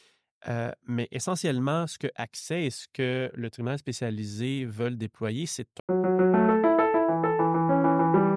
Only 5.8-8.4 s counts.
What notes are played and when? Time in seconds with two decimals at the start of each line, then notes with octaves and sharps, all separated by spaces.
5.89 F#3
6.04 F#3
6.19 F#3
6.34 A3
6.49 A4
6.64 E4
6.79 A4
6.94 E4
7.08 E3
7.24 A4
7.39 E3
7.54 E3
7.69 C#4
7.84 E3
7.99 E3
8.14 G3